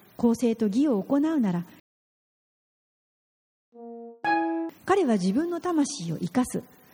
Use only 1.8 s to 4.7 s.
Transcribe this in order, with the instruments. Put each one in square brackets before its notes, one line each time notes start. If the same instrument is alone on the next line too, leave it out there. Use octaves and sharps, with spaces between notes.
[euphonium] A#3
[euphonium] E4 [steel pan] G#5